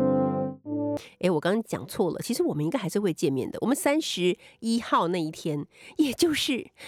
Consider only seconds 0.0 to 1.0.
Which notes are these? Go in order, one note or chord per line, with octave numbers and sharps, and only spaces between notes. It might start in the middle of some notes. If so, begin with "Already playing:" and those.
Already playing: G2 D3 F3 C4
A2 D4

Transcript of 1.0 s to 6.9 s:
哎，我刚刚讲错了，其实我们应该还是会见面的。我们三十一号那一天，也就是